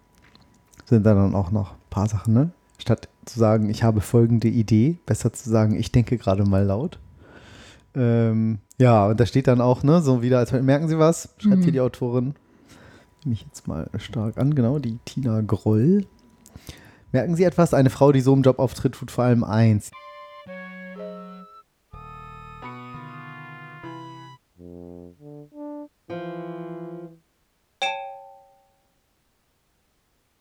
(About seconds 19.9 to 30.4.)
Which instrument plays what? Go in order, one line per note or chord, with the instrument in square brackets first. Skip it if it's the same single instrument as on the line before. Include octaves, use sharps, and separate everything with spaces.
[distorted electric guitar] D5 [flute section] C6
[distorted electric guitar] F#3 [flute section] C#5
[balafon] G#4 C5 D#5 [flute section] E6
[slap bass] D#1 [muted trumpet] A4 [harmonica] D#6
[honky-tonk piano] B2 B5 C#7
[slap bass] D3 D#3 [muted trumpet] F4
[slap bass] C3 [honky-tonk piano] E3 [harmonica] B5
[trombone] F2
D3
D4
[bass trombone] E3 [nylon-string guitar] F3
[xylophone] C#5 D7 E7 [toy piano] G5 A5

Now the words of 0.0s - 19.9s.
sind da dann auch noch ein paar Sachen, ne? Statt zu sagen, ich habe folgende Idee, besser zu sagen, ich denke gerade mal laut. Ähm, ja, und da steht dann auch, ne, so wieder, als merken Sie was, schreibt Mhm. hier die Autorin. Nehme ich jetzt mal stark an, genau, die Tina Groll. Merken Sie etwas? Eine Frau, die so im Job auftritt, tut vor allem eins.